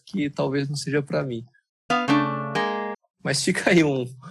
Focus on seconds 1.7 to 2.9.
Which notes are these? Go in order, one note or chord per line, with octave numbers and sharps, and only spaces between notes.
B3 F5
C#3 A3 D4
G#3 A#3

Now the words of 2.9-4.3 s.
Mas fica aí um,